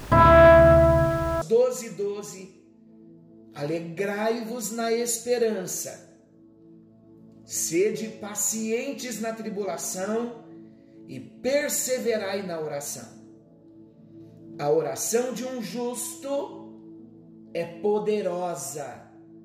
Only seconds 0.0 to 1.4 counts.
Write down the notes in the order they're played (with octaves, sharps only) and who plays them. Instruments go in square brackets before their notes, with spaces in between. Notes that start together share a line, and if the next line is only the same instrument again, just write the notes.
[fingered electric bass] D2 C3 [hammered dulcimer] E4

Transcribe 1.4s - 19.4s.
12, 12. Alegrai-vos na esperança, sede pacientes na tribulação e perseverai na oração. A oração de um justo é poderosa